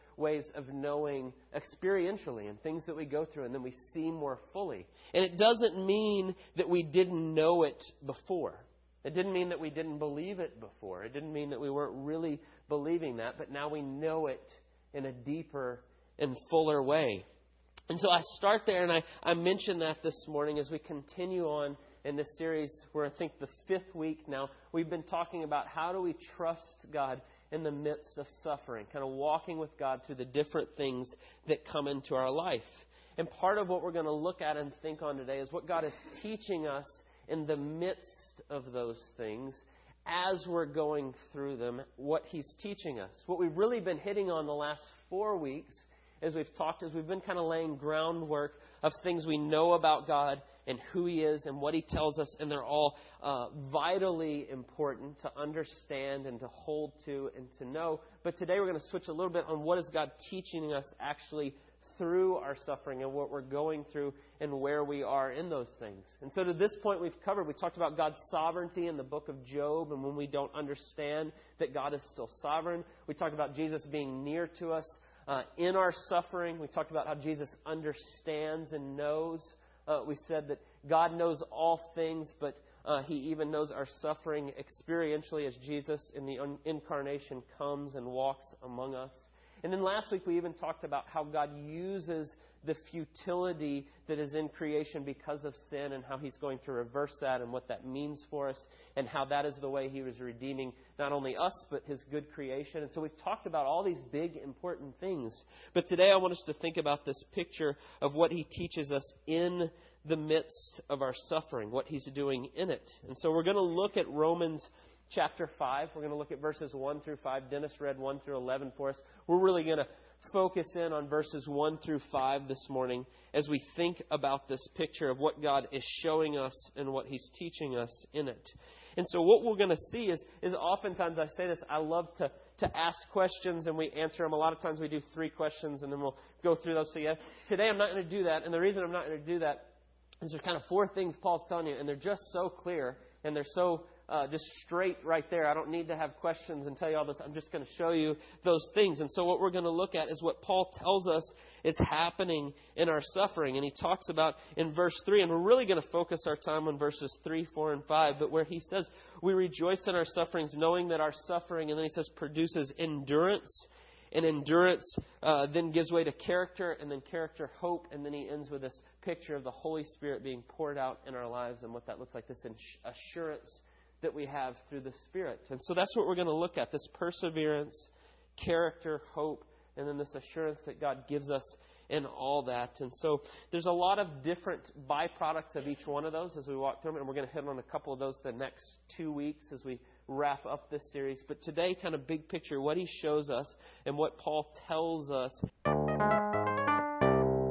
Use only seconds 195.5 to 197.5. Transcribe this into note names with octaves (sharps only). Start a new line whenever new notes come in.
D2 D5
D#5
G#3
E5
G#2 E5
C5
C#5
D4 D5
C2 D5